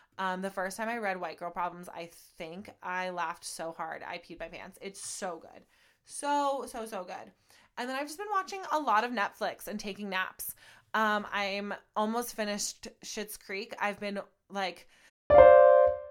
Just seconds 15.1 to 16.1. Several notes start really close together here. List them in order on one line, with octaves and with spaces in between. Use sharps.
D5 F5 C5